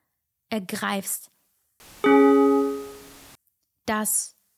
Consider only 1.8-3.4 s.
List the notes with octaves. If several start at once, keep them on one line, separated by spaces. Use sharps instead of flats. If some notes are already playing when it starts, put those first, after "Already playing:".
C#4 G#4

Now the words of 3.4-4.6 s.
dass